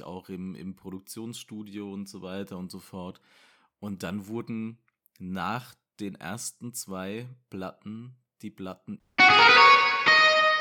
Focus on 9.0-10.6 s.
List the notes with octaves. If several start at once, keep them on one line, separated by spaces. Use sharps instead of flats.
F#4
G#4
A#4
B4
C#5
D#5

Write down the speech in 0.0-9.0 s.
auch im, im Produktionsstudio und so weiter und so fort. Und dann wurden nach den ersten zwei Platten die Platten